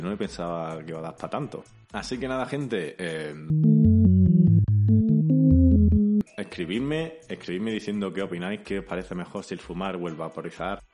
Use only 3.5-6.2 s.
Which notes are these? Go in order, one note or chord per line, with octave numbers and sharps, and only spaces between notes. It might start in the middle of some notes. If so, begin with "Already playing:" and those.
Already playing: D#3
A3
F#2
F#3
E3
G#2
G#2
A3
D#3
C4
E2
G#3
G#3